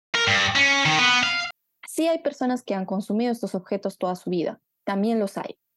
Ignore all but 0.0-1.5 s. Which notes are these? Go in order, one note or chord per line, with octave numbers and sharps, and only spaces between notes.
A#4
G2
C#4
D#3
B3
F5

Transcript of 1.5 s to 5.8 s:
sí hay personas que han consumido estos objetos toda su vida, también los hay.